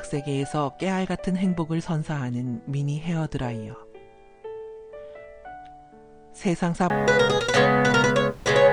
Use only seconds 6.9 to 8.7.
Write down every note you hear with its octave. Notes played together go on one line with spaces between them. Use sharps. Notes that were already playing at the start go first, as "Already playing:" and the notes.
Already playing: C#3 G#3 B3
B4
A#4
G#4
A#4
B4
C#3 G#3 B3 C#5
B4
A#4
B4
C#5
C#3 G#3 B3 B4
C#5